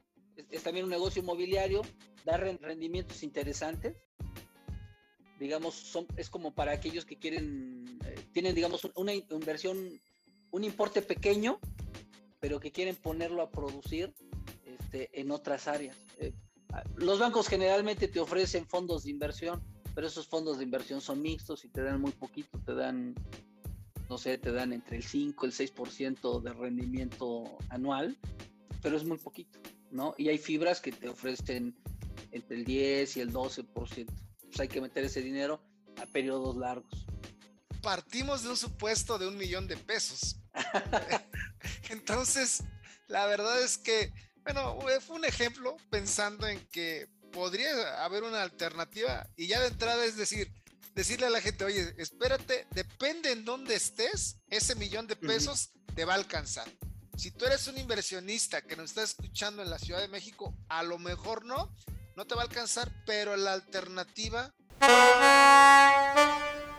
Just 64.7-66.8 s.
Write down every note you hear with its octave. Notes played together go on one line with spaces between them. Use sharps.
C#4
B3
C#4
D4